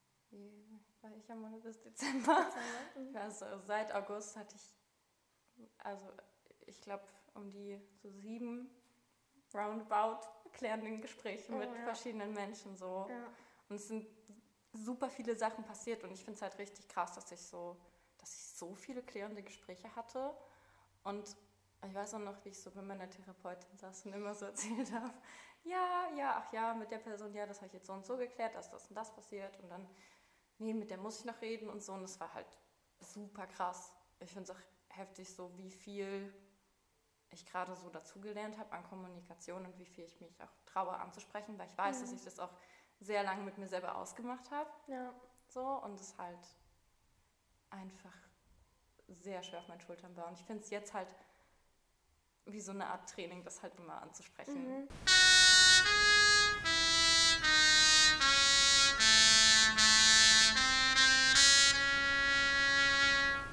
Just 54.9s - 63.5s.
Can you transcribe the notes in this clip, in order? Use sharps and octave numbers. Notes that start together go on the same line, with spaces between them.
F#4
G#4
E4
D#4
C#4
A3
A3
C4
C4
C#4
C#4